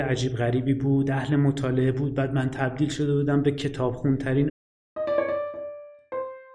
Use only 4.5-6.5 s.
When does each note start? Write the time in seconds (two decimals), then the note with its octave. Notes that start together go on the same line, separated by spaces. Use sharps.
4.96 D#5
5.07 D5
5.18 C#5
5.28 D5
5.54 D5
6.12 C5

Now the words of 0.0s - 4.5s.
عجیب غریبی بود اهل مطالعه بود. بعد من تبدیل شده بودم به کتاب خونترین